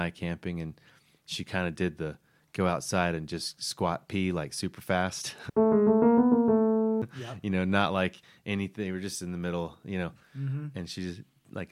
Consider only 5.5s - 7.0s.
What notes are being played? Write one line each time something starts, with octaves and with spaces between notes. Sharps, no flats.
A3
G#3
A3
A#3
B3
A#3
A3